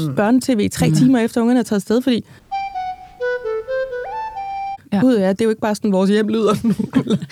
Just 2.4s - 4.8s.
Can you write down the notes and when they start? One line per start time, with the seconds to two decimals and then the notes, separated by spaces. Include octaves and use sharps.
2.52 G5
2.74 F#5
3.20 B4
3.44 A4
3.67 C5
3.90 B4
4.05 G5
4.12 A5
4.35 G5